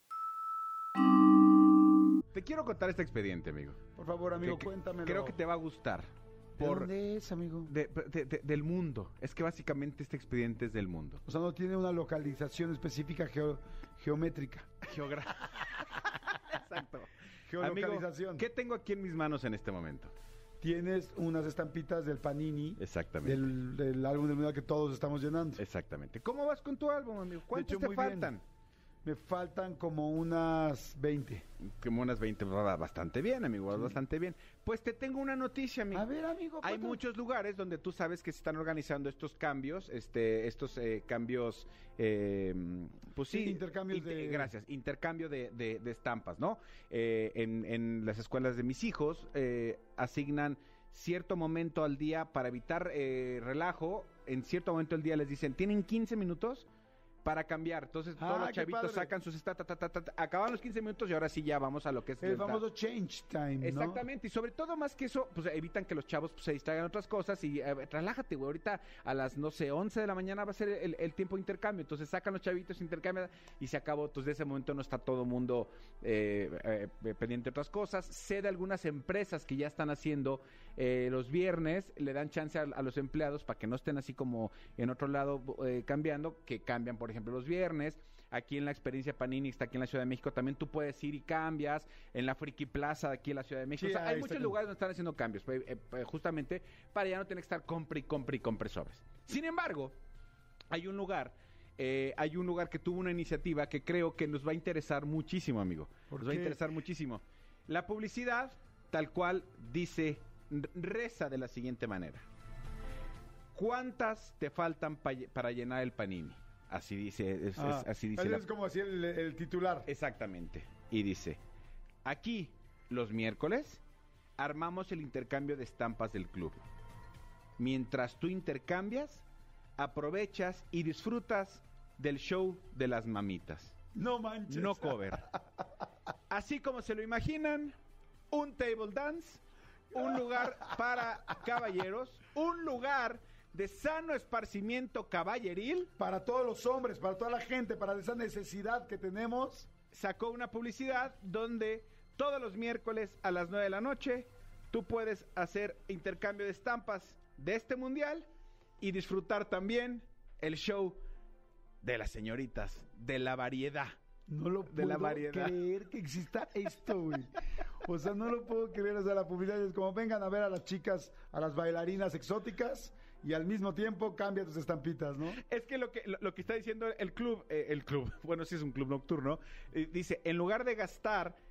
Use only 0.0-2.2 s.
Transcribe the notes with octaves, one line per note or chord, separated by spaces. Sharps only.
E6
G3 C4 C#4 D#4 D6